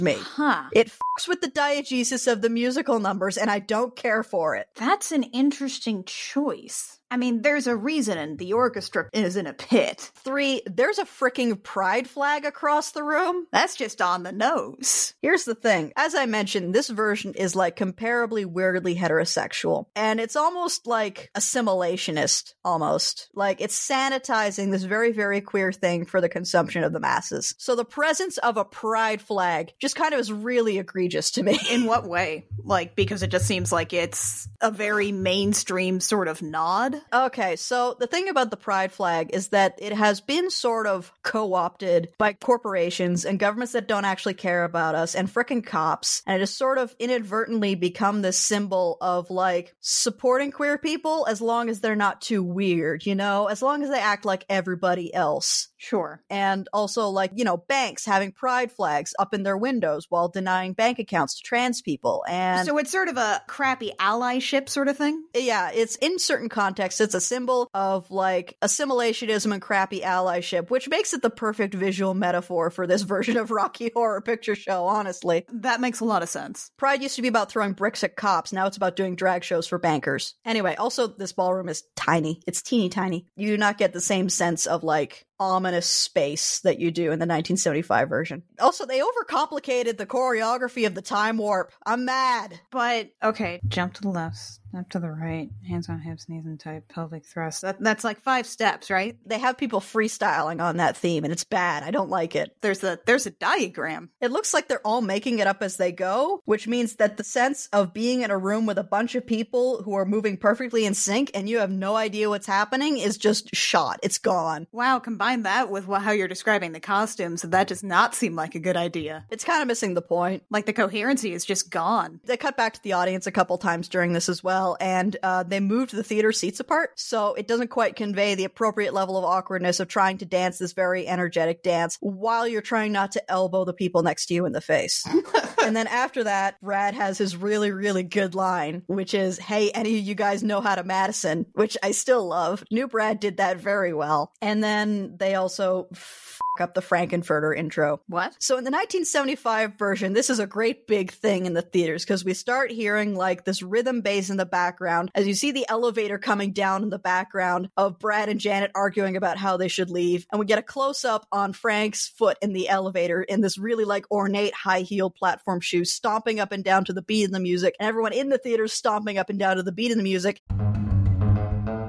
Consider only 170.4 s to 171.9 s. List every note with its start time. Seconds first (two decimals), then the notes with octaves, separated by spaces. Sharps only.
170.50 G2
170.59 G#2
170.75 G#2
170.86 F#2
170.91 G2
171.06 F#2
171.21 G#2
171.28 G2
171.35 G#2
171.51 G#2
171.66 A2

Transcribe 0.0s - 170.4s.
me. Huh. It fucks with the diegesis of the musical numbers, and I don't care for it. That's an interesting choice. I mean, there's a reason the orchestra is in a pit. Three, there's a freaking pride flag across the room. That's just on the nose. Here's the thing. As I mentioned, this version is like comparably weirdly heterosexual. And it's almost like assimilationist, almost. Like it's sanitizing this very, very queer thing for the consumption of the masses. So the presence of a pride flag just kind of is really egregious to me. In what way? Like, because it just seems like it's a very mainstream sort of nod. Okay, so the thing about the pride flag is that it has been sort of co opted by corporations and governments that don't actually care about us and frickin' cops. And it has sort of inadvertently become this symbol of like supporting queer people as long as they're not too weird, you know, as long as they act like everybody else. Sure. And also, like, you know, banks having pride flags up in their windows while denying bank accounts to trans people. And so it's sort of a crappy allyship sort of thing? yeah, it's in certain contexts, it's a symbol of like assimilationism and crappy allyship, which makes it the perfect visual metaphor for this version of Rocky Horror Picture Show, honestly. That makes a lot of sense. Pride used to be about throwing bricks at cops, now it's about doing drag shows for bankers. Anyway, also, this ballroom is tiny. It's teeny tiny. You do not get the same sense of like ominous space that you do in the 1975 version. Also, they overcomplicated the choreography of the time warp. I'm mad. But, okay, jump to the left, step to the right, hands on hips, knees and tight, pelvic thrust. That, that's like five steps, right? They have people freestyling on that theme and it's bad. I don't like it. There's a there's a diagram. It looks like they're all making it up as they go, which means that the sense of being in a room with a bunch of people who are moving perfectly in sync and you have no idea what's happening is just shot. It's gone. Wow, combine that with how you're describing the costumes, that does not seem like a good idea. It's kind of missing the point. Like the coherency is just gone. They cut back to the audience a couple times during this as well, and uh, they moved the theater seats apart, so it doesn't quite convey the appropriate level of awkwardness of trying to dance this very energetic dance while you're trying not to elbow the people next to you in the face. and then after that, Brad has his really, really good line, which is, Hey, any of you guys know how to Madison, which I still love. New Brad did that very well. And then they also f up the Frankenfurter intro. What? So in the 1975 version, this is a great big thing in the theaters because we start hearing like this rhythm bass in the background as you see the elevator coming down in the background of Brad and Janet arguing about how they should leave. And we get a close up on Frank's foot in the elevator in this really like ornate high heel platform shoe, stomping up and down to the beat of the music. And everyone in the theater stomping up and down to the beat of the music.